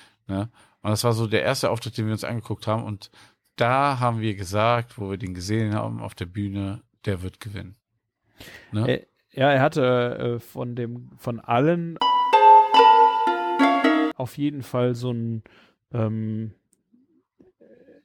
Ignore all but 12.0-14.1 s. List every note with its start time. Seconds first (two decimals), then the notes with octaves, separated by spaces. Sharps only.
12.01 B5
12.33 G#4 C5 A5
12.74 A#4 A5 B5
13.27 F4
13.59 C#4 C#5 E5 F5
13.84 D#4 A#4 E5